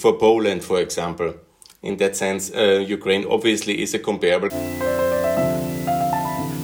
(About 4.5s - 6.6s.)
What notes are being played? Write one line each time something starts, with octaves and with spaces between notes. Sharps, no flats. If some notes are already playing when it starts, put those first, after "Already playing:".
Already playing: F2 D3 F3 E5
C5
D5
C5
D5
E5
D2 C3 F3 E5
F5
F5
A5
B5
D2 C3 E3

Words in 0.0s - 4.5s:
for Poland for example in that sense uh, Ukraine obviously is a comparable